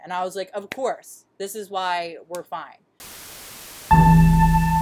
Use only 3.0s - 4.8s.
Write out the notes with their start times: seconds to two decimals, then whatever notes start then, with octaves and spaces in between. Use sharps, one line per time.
3.91 E1 C#2 E3 A5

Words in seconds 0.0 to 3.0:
And I was like, "Of course, this is why we're fine."